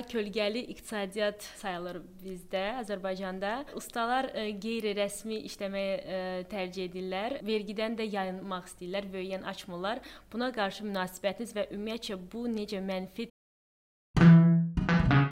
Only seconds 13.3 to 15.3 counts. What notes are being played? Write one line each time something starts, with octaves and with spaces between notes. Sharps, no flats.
D#3
E3
D#3
E3
D#3
B2
C#3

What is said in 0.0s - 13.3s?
kölgəli iqtisadiyyat sayılır bizdə, Azərbaycanda. Ustalar ə, qeyri-rəsmi işləməyə ə, tərcih edirlər. Vergidən də yayınmaq istəyirlər, böyüyən açmırlar. Buna qarşı münasibətiniz və ümumiyyətcə bu necə mənfi